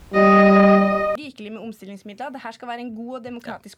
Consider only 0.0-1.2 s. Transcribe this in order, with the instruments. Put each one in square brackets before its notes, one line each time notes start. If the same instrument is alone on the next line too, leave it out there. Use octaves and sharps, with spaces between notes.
[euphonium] G3 [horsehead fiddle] D#5